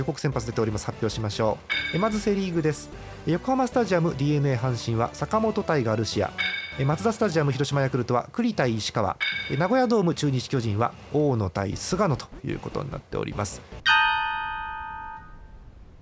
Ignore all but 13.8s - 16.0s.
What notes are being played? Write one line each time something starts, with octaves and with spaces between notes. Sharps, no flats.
A5 A#5 D#6 F#6 G6 A#6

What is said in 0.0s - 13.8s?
予告先発出ております。発表しましょう、えまずセ・リーグです。横浜スタジアム d n a 阪神は坂本対ガルシア。マツダスタジアム広島ヤクルトは栗対石川。名古屋ドーム中日巨人は大野対菅野ということになっております。